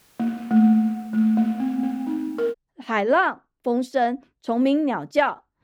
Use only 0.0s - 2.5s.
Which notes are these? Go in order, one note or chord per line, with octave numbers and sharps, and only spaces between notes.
A#3
A3
A3
A#3
C4
C4
D#4
A#4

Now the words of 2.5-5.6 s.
海浪。风声、虫鸣、鸟叫，